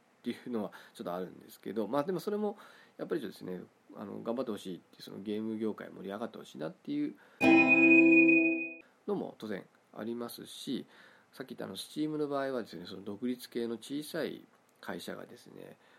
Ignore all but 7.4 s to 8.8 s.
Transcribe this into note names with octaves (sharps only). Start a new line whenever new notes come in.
E3 C4 E4 D#7